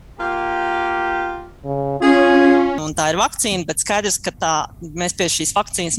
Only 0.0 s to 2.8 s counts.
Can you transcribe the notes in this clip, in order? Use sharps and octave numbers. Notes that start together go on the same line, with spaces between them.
A#3 F4 G4
C#3
C#4 F4 G#4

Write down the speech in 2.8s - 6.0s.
un tā ir vakcīna, bet skaidrs, ka tā, mēs pie šīs vakcīnas